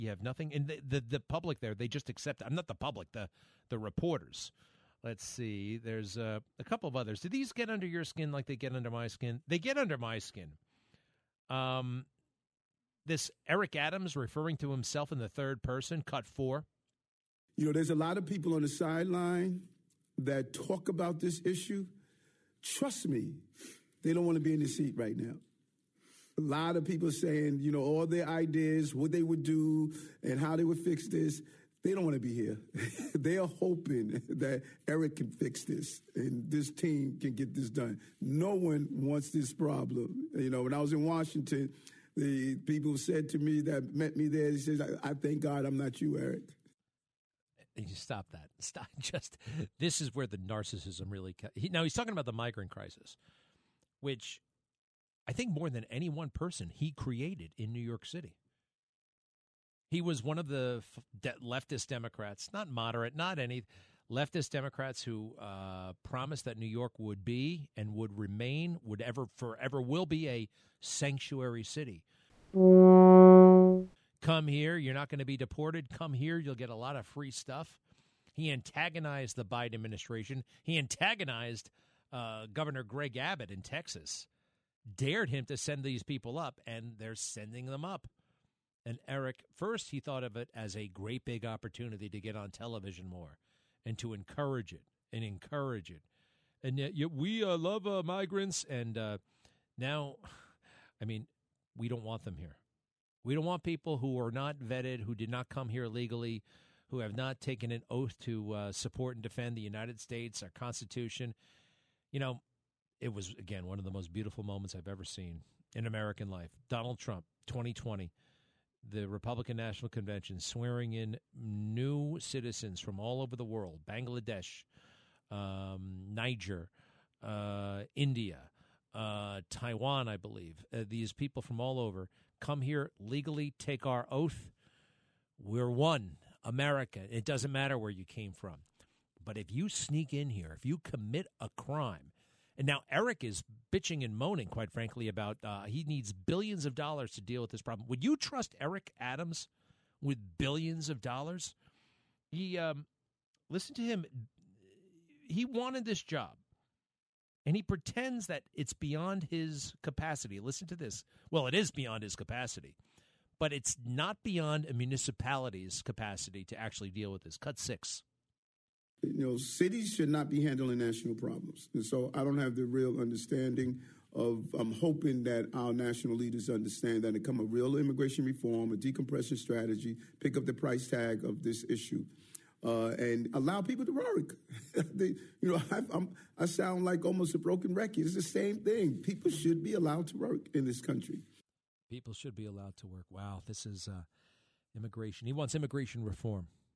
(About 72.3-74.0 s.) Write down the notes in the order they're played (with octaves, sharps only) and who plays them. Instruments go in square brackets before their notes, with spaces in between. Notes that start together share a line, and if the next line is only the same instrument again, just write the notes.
[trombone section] F#3